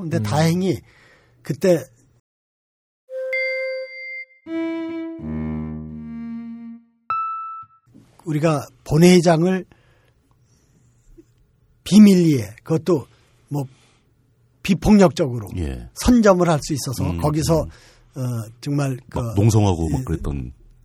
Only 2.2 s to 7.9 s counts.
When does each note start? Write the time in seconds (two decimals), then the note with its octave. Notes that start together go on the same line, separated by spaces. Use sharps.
3.10 C5
3.33 C7
4.48 E4
5.21 D#2
5.93 A#3
7.10 E6